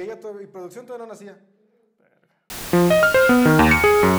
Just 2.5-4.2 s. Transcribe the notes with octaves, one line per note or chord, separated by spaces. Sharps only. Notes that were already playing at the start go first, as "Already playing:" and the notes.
F3
D#5
F6
C5
B3
D#3
D#2
C#7
G#4
F#2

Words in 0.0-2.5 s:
ella todavía, y producción todavía no nacía. verga.